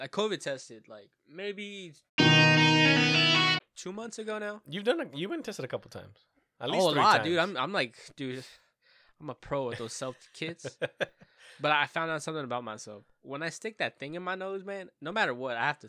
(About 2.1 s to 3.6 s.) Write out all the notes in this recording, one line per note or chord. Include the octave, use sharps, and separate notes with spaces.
B2 D#3 D#4
D#4
C#4
B3
E4
F#4